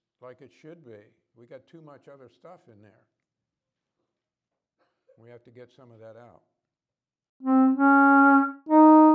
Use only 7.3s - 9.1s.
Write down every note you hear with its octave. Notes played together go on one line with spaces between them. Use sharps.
C4
C#4
D#4